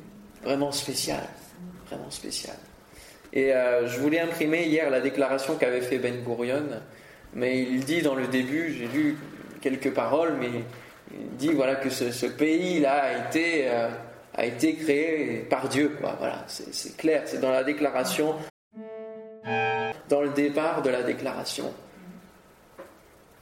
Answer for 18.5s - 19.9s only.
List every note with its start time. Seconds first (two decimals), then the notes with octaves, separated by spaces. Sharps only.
18.74 A3
19.43 A#2 A4 E5 G5 G#5 A#5